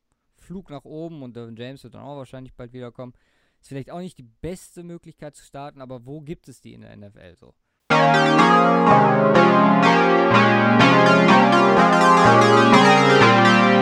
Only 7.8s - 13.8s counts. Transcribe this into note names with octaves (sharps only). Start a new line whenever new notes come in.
D#3 A#3 C#4
G4
G4
F3 A#3 C#4 G#4
C3 D#3 G#3 C#4
C3 F3 G#3 C#4 F4
F3 A#3 C#4 G4
A#2 G#3 C#4
C3 F3 G#3 C#4 F4
F4
C3 G3 A#3 C#4 G4
F4
F3 G#3 C4
F4
G4
G#4
A#2 G#3 C#4 G4
G#4
G4
C#3 G3 C4 G#4
A#4
A#4
G4
A#2 G3 C4 F4
G4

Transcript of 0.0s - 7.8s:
Flug nach oben und Devin James wird dann auch wahrscheinlich bald wiederkommen. Ist vielleicht auch nicht die beste Möglichkeit zu starten, aber wo gibt es die in der NFL so?